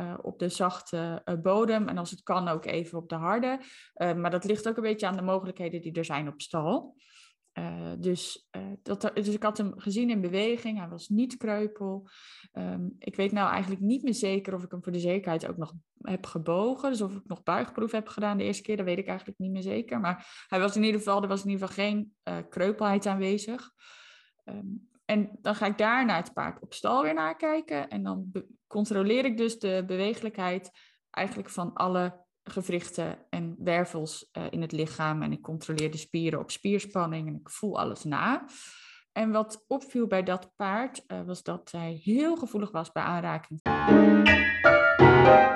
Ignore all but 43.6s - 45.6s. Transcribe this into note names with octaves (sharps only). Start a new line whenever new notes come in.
D2
G#3 A3 D4 D#4
G#6 A#6 B6 D7 E7 F#7
D5 E5 F6 C#7
F1 D2 A2 F#4 A#5 B6
B3 C5 D#5 G5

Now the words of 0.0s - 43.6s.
op de zachte bodem. En als het kan ook even op de harde. maar dat ligt ook een beetje aan de mogelijkheden die er zijn op stal. Uh, dus, uh, dat, dus ik had hem gezien in beweging. Hij was niet kreupel. Um, ik weet nou eigenlijk niet meer zeker of ik hem voor de zekerheid ook nog heb gebogen. Dus of ik nog buigproef heb gedaan de eerste keer, dat weet ik eigenlijk niet meer zeker. Maar hij was in ieder geval, er was in ieder geval geen uh, kreupelheid aanwezig. Um, en dan ga ik daar naar het paard op stal weer naar kijken. En dan controleer ik dus de bewegelijkheid eigenlijk van alle gewrichten en wervels uh, in het lichaam. En ik controleer de spieren op spierspanning en ik voel alles na. En wat opviel bij dat paard uh, was dat hij heel gevoelig was bij aanraking